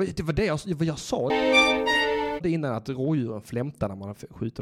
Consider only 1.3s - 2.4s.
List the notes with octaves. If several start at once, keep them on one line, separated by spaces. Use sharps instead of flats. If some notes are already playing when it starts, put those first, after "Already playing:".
Already playing: C4 D#4 A4
D6
D4 A4 A#5